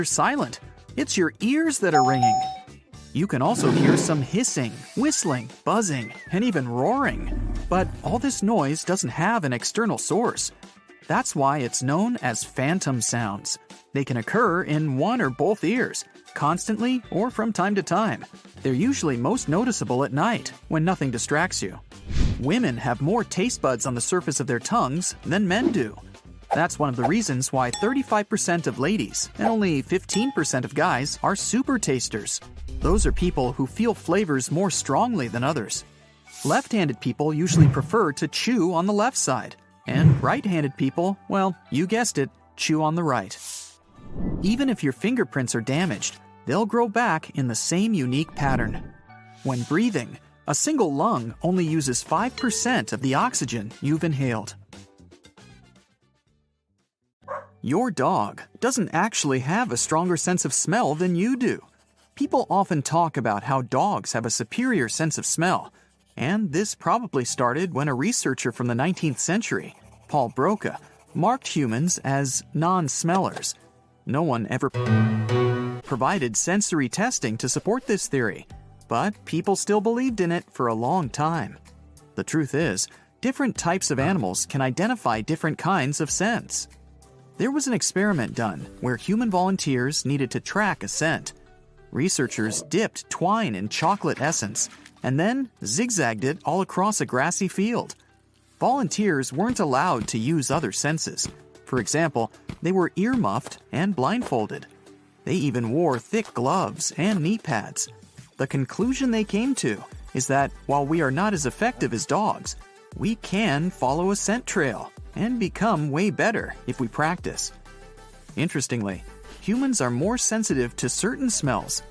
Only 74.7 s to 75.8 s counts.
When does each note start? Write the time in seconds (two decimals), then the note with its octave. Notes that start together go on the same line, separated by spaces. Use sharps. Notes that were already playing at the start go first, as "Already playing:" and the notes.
74.74 B2
74.86 A2
75.29 B2